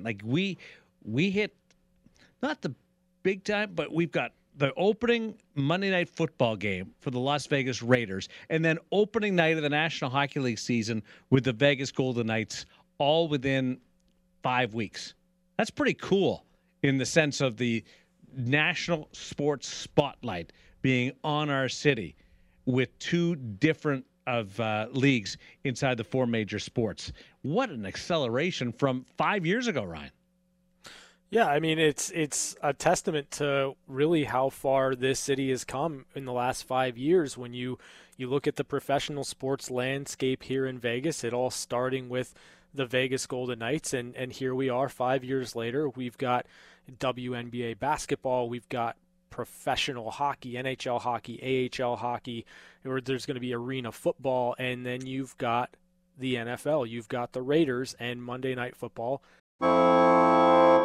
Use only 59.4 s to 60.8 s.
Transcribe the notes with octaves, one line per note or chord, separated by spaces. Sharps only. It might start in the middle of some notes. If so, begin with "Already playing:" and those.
F2 F3 C4 E4 C#6